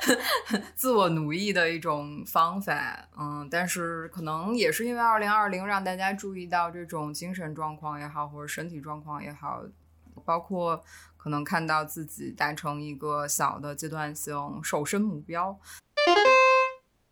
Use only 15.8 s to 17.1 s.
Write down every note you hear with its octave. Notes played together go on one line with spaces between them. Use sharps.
D5
F4
G#4
C5